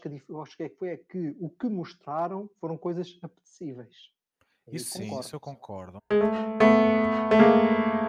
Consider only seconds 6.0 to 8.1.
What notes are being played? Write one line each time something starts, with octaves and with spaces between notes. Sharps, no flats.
G#3
A3
A3 B3
A3
G#3 A#3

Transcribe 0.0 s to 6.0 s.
que, eu acho que, é que foi é que o que mostraram foram coisas apetecíveis. Isso sim, isso eu concordo,